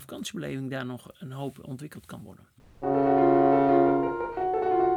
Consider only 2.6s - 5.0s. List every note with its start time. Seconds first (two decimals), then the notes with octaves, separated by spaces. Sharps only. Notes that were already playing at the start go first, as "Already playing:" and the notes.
2.83 C#3 F#4
2.94 A4
3.06 F#4
3.18 F4
3.35 F#4
3.52 A4
3.61 F#4
3.69 F4
3.86 A#4
4.03 A#4
4.20 A#4
4.37 F#4
4.54 A4
4.62 F#4
4.71 F4
4.80 F#4